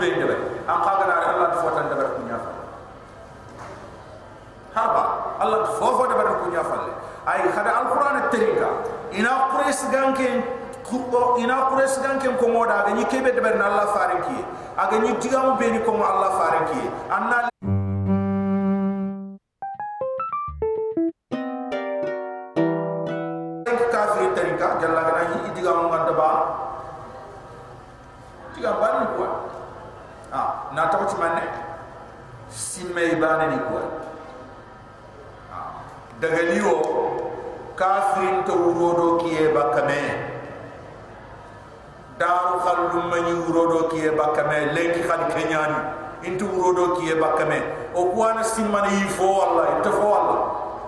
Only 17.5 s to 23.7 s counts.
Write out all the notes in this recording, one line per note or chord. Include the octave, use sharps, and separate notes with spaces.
G2
G3
G5
G#5
C5
E6
D6
D2
A4
A4
E4
B3 C4 D#5
G4 A#4 D5 F5
F#4 A#4
E3 G3 A#4
B4 E5 F#5